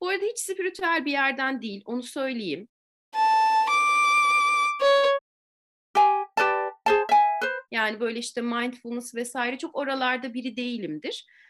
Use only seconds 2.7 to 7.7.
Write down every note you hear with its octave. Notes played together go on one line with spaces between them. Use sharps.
A5
D6
C#5
G4 G#5
G4 B4 D5 A5
G#4 C5 A5
E5 G#5
B4 C5